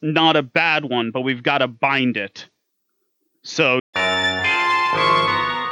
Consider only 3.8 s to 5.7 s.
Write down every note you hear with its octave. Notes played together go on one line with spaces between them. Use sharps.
F#2 F#3 A#4 A6
F4 G#4 G5 A5 C6
G#1 F3 E4 C6 C#6
B3 A#5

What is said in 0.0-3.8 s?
not a bad one, but we've got to bind it. So